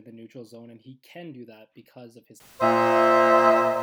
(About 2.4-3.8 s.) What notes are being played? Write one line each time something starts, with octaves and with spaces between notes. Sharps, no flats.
A#2 C5 D#5 E5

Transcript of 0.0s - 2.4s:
the neutral zone, and he can do that because of his